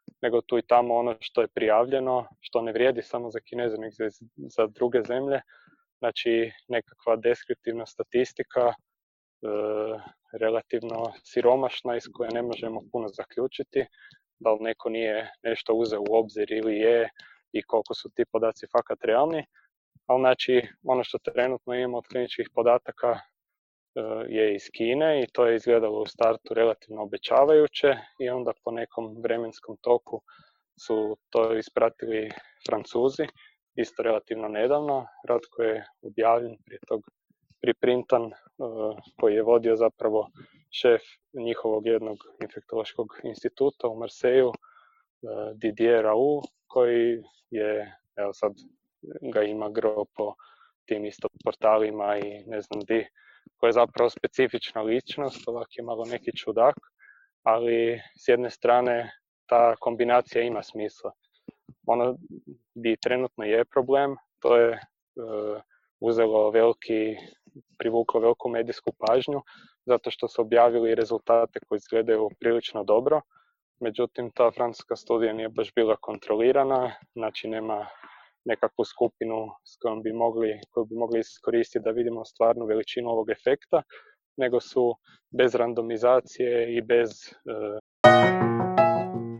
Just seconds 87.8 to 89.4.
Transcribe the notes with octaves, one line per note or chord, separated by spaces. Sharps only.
A#2 D#5 F#5
F#3
A#2
F#3
A#2 E5 G#5
F#3
A#2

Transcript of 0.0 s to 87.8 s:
nego tu i tamo ono što je prijavljeno, što ne vrijedi samo za Kineze, nego za druge zemlje. Znači nekakva deskriptivna statistika, relativno siromašna iz koje ne možemo puno zaključiti, da li neko nije nešto uzeo u obzir ili je i koliko su ti podaci fakat realni. Ali znači ono što trenutno imamo od kliničkih podataka e, je iz Kine i to je izgledalo u startu relativno obećavajuće i onda po nekom vremenskom toku su to ispratili Francuzi, isto relativno nedavno. Rad koji je objavljen prije tog priprintan, e, koji je vodio zapravo šef njihovog jednog infektološkog instituta u Marseju, e, Didier Raoult, koji je, evo sad ga ima gro po tim isto portalima i ne znam di, koja je zapravo specifična ličnost, ovak je malo neki čudak, ali s jedne strane ta kombinacija ima smisla. Ono di trenutno je problem, to je uh, uzelo veliki, privuklo veliku medijsku pažnju, zato što su objavili rezultate koji izgledaju prilično dobro, međutim ta francuska studija nije baš bila kontrolirana, znači nema nekakvu skupinu s kojom bi mogli, koju bi mogli iskoristiti da vidimo stvarnu veličinu ovog efekta, nego su bez randomizacije i bez e,